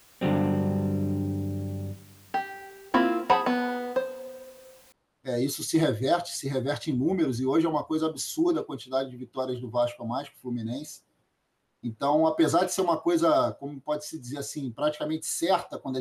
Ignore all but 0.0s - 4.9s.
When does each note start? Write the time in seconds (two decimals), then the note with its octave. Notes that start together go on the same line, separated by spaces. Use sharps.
0.21 G2 D3 F#3 G3 C4
2.34 G4
2.94 A#3 C4 E4 F4
3.30 G#4 C5 F#5 A5 B5
3.46 B3
3.96 C5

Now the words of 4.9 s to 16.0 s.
é, isso se reverte, se reverte em números, e hoje é uma coisa absurda a quantidade de vitórias do Vasco a mais que o Fluminense. Então, apesar de ser uma coisa, como pode se dizer assim, praticamente certa, quando a